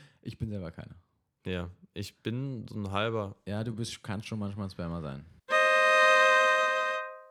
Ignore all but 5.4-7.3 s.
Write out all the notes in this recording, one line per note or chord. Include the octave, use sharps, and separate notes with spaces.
C5 D#5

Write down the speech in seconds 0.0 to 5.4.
Ich bin selber keiner. Ja, ich bin so ein halber Ja, du bist, kannst schon manchmal ein Spammer sein.